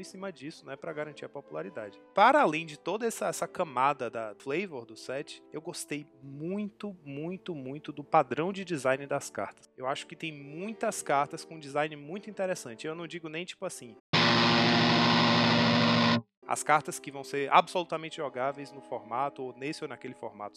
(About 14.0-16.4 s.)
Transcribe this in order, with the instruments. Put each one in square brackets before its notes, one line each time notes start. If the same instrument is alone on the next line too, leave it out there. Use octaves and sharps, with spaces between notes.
[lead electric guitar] E2 A#2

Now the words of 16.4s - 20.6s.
as cartas que vão ser absolutamente jogáveis no formato, ou nesse ou naquele formato,